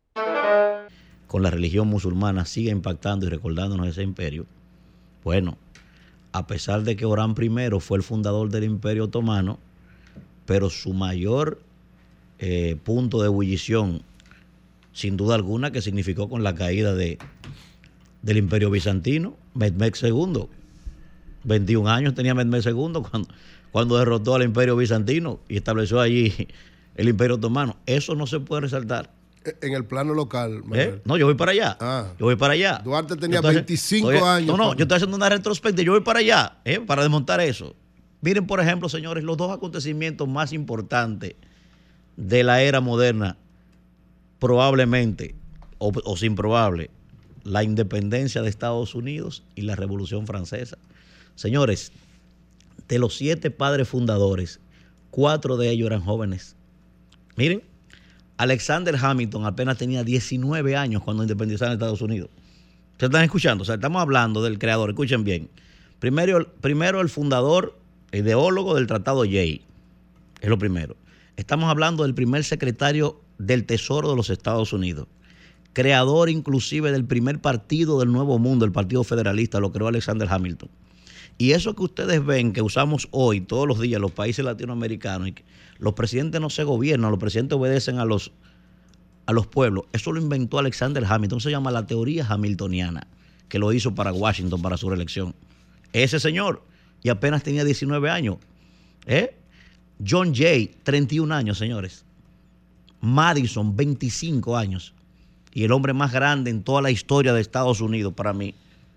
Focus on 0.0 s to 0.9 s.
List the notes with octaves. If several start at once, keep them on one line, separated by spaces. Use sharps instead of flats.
A3
E3
D4
G#3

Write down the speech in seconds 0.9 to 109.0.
con la religión musulmana sigue impactando y recordándonos ese imperio. Bueno, a pesar de que Orán I fue el fundador del imperio otomano, pero su mayor eh, punto de ebullición, sin duda alguna, que significó con la caída de, del imperio bizantino, Mehmed II. 21 años tenía Mehmed II cuando, cuando derrotó al imperio bizantino y estableció allí el imperio otomano. Eso no se puede resaltar. En el plano local. ¿Eh? No, yo voy para allá. Ah. Yo voy para allá. Duarte tenía 25 años. No, no, yo estoy haciendo una retrospectiva. Yo voy para allá, ¿eh? para desmontar eso. Miren, por ejemplo, señores, los dos acontecimientos más importantes de la era moderna, probablemente, o, o sin probable, la independencia de Estados Unidos y la Revolución Francesa. Señores, de los siete padres fundadores, cuatro de ellos eran jóvenes. Miren, Alexander Hamilton apenas tenía 19 años cuando independizaron Estados Unidos. ¿Ustedes están escuchando? O sea, estamos hablando del creador, escuchen bien. Primero, primero el fundador, ideólogo del Tratado Jay. Es lo primero. Estamos hablando del primer secretario del Tesoro de los Estados Unidos. Creador inclusive del primer partido del Nuevo Mundo, el Partido Federalista, lo creó Alexander Hamilton. Y eso que ustedes ven que usamos hoy, todos los días, los países latinoamericanos, y que los presidentes no se gobiernan, los presidentes obedecen a los, a los pueblos, eso lo inventó Alexander Hamilton, se llama la teoría hamiltoniana, que lo hizo para Washington, para su reelección. Ese señor, y apenas tenía 19 años. ¿eh? John Jay, 31 años, señores. Madison, 25 años. Y el hombre más grande en toda la historia de Estados Unidos, para mí.